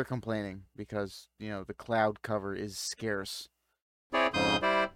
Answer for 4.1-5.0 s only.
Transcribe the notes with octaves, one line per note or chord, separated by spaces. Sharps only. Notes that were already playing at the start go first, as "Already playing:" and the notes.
C4 E4 G#4 C#5 D5
F2 G#2 C#3 C6 D#6 G6
G3 E4 C5 D5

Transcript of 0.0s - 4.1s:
complaining because you know the cloud cover is scarce,